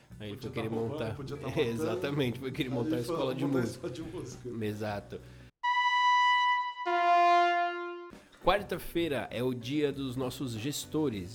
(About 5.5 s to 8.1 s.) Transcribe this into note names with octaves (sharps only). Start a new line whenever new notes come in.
B5
F4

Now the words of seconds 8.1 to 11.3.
Quarta-feira é o dia dos nossos gestores.